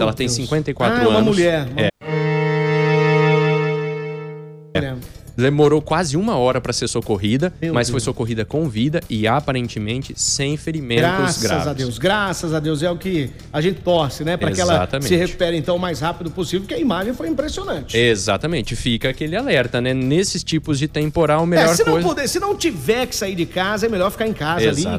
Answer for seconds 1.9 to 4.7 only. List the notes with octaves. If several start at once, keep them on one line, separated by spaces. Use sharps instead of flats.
D#3 A4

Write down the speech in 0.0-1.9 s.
Meu ela tem Deus. 54 Ah, anos. uma mulher, uma É.